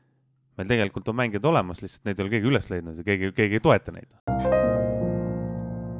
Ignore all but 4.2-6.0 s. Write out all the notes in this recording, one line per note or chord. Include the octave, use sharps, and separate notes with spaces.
C2 F5
C5
D#5
A#2
D#5
F3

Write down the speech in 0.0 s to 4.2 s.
meil tegelikult on mängijad olemas, lihtsalt neid ei ole keegi üles leidnud ja keegi, keegi ei toeta neid.